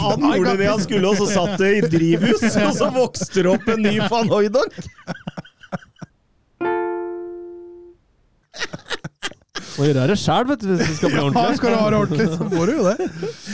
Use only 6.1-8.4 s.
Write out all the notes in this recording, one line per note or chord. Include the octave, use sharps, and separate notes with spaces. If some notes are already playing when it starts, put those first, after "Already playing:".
F4 A4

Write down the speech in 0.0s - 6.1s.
Han I gjorde got det han skulle, og så satt det i drivhus, og så vokste det opp en ny van Hooydonk.